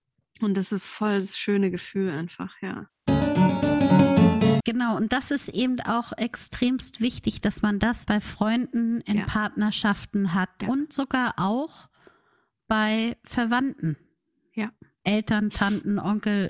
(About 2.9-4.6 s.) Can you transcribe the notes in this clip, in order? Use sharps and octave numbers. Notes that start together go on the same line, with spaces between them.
D2 C#4
D4
D3 F#3 D4
C#4
D2 D4
C#4
D3 F#3
C#4
F2 A3
C#3 A3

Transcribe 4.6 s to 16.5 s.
Genau, und das ist eben auch extremst wichtig, dass man das bei Freunden in ja. Partnerschaften hat ja. und sogar auch bei Verwandten. Ja. Eltern, Tanten, Onkel.